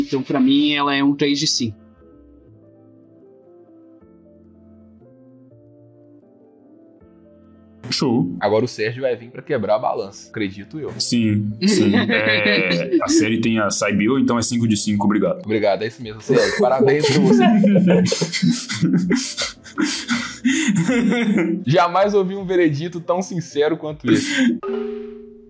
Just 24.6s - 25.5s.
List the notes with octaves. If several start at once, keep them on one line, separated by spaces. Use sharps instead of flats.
G4
A#3
G#4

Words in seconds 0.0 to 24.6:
então pra mim ela é um 3 de 5. Show. Agora o Sérgio vai vir pra quebrar a balança, acredito eu. Sim, sim. É, a série tem a Saibio, então é 5 de 5, obrigado. Obrigado, é isso mesmo, Sérgio. Parabéns pra você. Jamais ouvi um veredito tão sincero quanto esse.